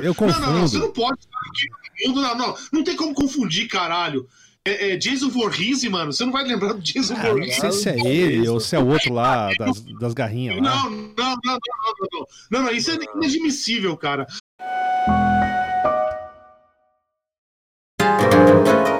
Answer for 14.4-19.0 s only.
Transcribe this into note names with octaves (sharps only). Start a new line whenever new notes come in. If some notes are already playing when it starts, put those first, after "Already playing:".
F#5
E1 C#6
A#6
D#5 D6
G3 F4 G#4 F5 G#5 A5
G#2 B2 A#3
G2 A#2 F3 G#4 C6
G#2 E3
A3 C#4 E4 F4 B4 D#5
A#4 D#5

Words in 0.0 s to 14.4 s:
Eu confundo. Não, não, não, você não pode. Não, não, não, não tem como confundir, caralho. É, é, Jason Voorhees, mano. Você não vai lembrar do Jason ah, Voorhees. Não sei se é ele ou se é o outro lá das, das garrinhas. Lá. Não, não, não, não, não, não. Não, não, isso é inadmissível, cara.